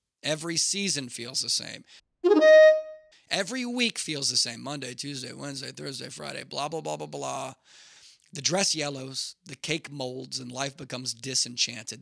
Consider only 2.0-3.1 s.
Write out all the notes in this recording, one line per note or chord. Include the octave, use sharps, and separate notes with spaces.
F4
G#4
D#4
D#5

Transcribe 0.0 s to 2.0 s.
Every season feels the same.